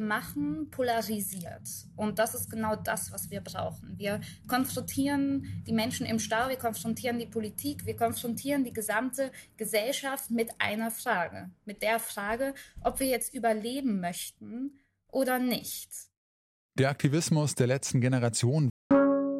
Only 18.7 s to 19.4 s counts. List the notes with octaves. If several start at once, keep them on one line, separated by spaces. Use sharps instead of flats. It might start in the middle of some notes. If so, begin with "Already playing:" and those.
C#4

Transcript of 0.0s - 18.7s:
machen, polarisiert. Und das ist genau das, was wir brauchen. Wir konfrontieren die Menschen im Stau, wir konfrontieren die Politik, wir konfrontieren die gesamte Gesellschaft mit einer Frage. Mit der Frage, ob wir jetzt überleben möchten oder nicht. Der Aktivismus der letzten Generation